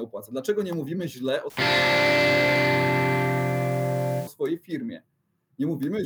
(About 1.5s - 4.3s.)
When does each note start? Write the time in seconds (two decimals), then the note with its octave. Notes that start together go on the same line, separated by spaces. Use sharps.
1.58 C3 F3 D4